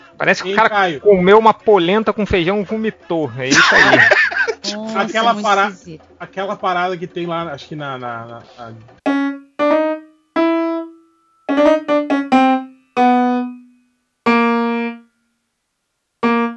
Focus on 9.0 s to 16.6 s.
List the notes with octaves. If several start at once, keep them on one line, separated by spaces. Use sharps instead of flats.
C#4
D4
D#4
E4
C#4
D4
D#4
D4
C#4
C4
B3
A#3
A#3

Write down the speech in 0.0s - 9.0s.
Parece que Hein, o cara Caio? comeu uma polenta com feijão e vomitou. É isso aí. Nossa, Aquela muito parada- aquela parada que tem lá, acho que na, na- na- na